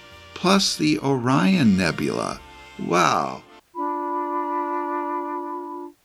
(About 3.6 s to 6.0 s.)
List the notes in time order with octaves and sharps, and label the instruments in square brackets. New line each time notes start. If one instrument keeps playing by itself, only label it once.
[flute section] D4 F4 B5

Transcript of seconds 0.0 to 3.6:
plus the Orion Nebula. Wow!